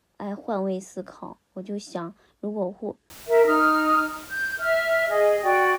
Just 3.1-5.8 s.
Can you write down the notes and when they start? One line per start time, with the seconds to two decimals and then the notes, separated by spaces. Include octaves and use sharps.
3.28 A#4 E5
3.45 D#4 F6
4.30 G6
4.59 E5 F6
5.09 G#4 D#5
5.44 F#4 D5 G5